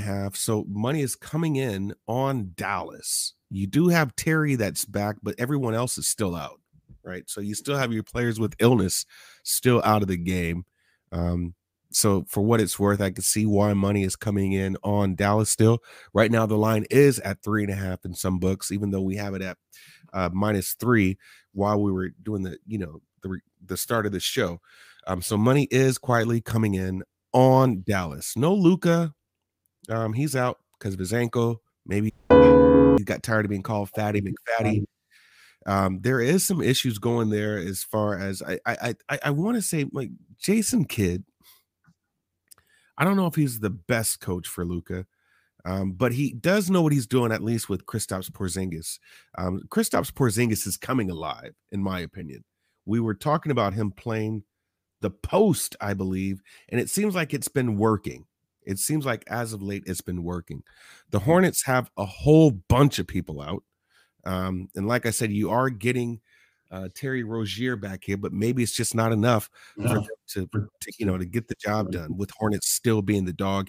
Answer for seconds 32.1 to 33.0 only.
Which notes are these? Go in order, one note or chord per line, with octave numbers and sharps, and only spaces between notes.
D#2 C#3 B4
C#3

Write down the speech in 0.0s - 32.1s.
a half. So money is coming in on Dallas. You do have Terry that's back, but everyone else is still out, right? So you still have your players with illness still out of the game. Um, so for what it's worth, I can see why money is coming in on Dallas still. Right now, the line is at three and a half in some books, even though we have it at uh, minus three while we were doing the, you know, the the start of the show. Um, so money is quietly coming in on Dallas. No Luka, Um, he's out because of his ankle. Maybe